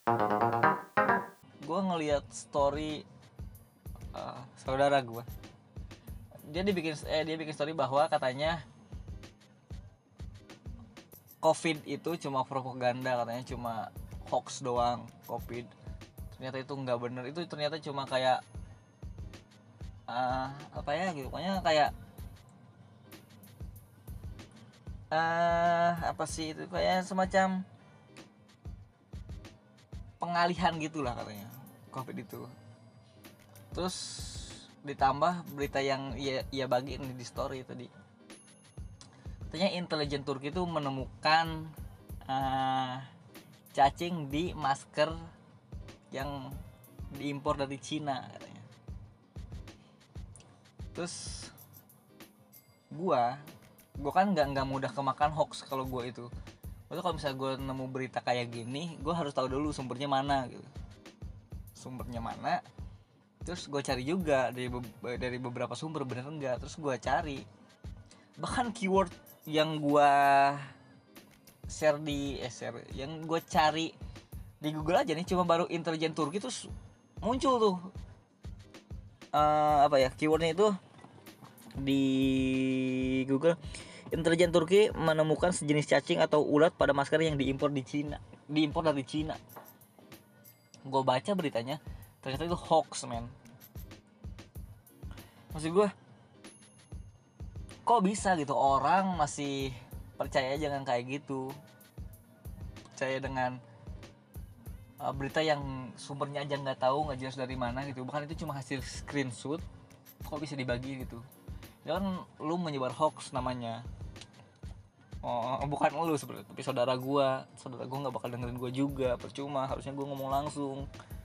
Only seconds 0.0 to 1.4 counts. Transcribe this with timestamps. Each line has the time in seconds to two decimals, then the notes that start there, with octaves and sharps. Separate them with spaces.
0.07 A#2
0.19 G#2
0.30 G#2
0.41 A#2
0.53 A#2
0.63 D#3 G3
0.97 G#3 C4
1.09 G3 A#3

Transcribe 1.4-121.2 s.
Gue ngelihat story uh, saudara gue dia dibikin eh dia bikin story bahwa katanya covid itu cuma propaganda katanya cuma hoax doang covid. Ternyata itu nggak bener. Itu ternyata cuma kayak uh, apa ya gitu. Pokoknya kayak uh, apa sih itu? Kayak semacam pengalihan gitulah katanya covid itu. Terus ditambah berita yang ia, ia bagi ini di story tadi. Katanya intelijen Turki itu menemukan uh, cacing di masker yang diimpor dari Cina katanya. Terus gua gue kan nggak nggak mudah kemakan hoax kalau gue itu itu kalau misalnya gue nemu berita kayak gini gue harus tahu dulu sumbernya mana gitu. Sumbernya mana terus gue cari juga dari dari beberapa sumber bener enggak? Terus gue cari. Bahkan keyword yang gue share di eh, share yang gue cari di Google aja nih cuma baru intelijen Turki terus muncul tuh uh, apa ya keywordnya itu di Google intelijen Turki menemukan sejenis cacing atau ulat pada masker yang diimpor di Cina. Diimpor dari Cina. Gue baca beritanya ternyata itu hoax men. Maksud gue kok bisa gitu? Orang masih percaya jangan kayak gitu. Percaya dengan uh, berita yang sumbernya aja nggak tahu nggak jelas dari mana gitu. Bahkan itu cuma hasil screenshot kok bisa dibagi gitu? Jangan lu menyebar hoax namanya oh bukan lu sebenarnya tapi saudara gua. Saudara gua nggak bakal dengerin gua juga. Percuma harusnya gua ngomong langsung.